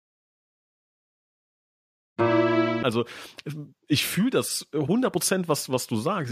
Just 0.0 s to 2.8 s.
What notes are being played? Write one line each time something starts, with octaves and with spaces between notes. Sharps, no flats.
A#2 A#3 E4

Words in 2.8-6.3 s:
Also ich fühle das 100 Prozent, was, was du sagst.